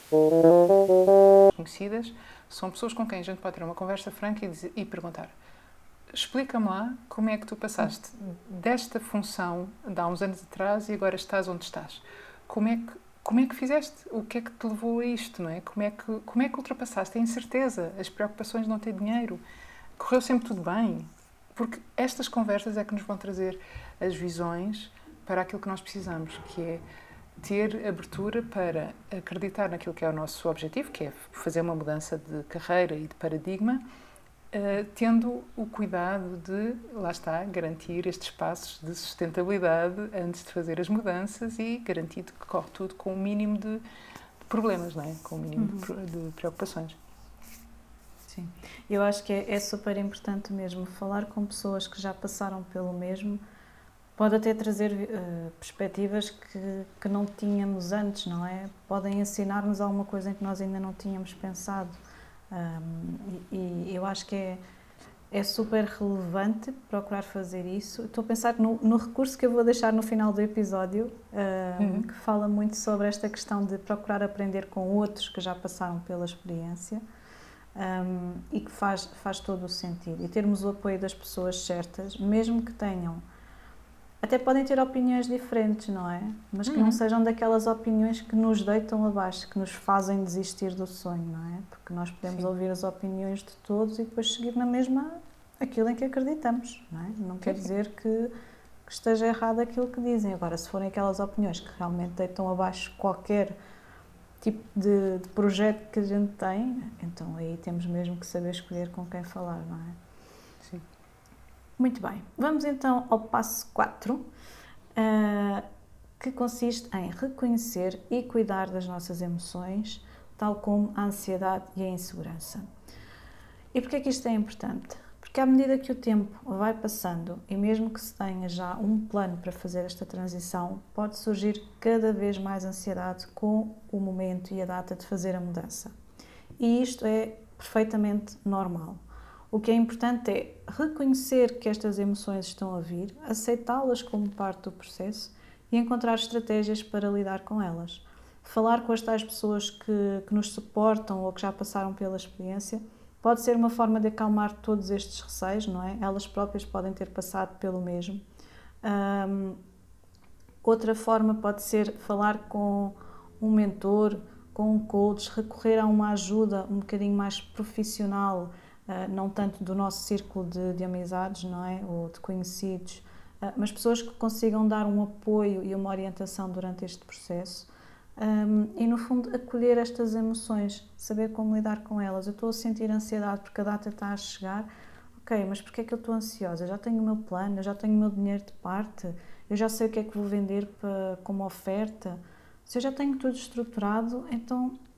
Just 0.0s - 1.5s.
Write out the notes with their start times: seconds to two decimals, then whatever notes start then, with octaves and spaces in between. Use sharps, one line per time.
0.12 D#3
0.31 E3
0.43 E3
0.50 F3
0.69 G3
0.89 F#3
1.08 G3